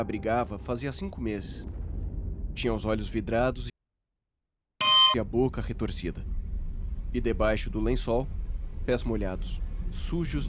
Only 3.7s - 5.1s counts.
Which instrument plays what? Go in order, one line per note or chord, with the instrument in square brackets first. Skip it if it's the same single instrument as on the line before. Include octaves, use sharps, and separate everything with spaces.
[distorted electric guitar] D#5 [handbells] C6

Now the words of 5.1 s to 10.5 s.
e a boca retorcida. E debaixo do lençol, pés molhados, sujos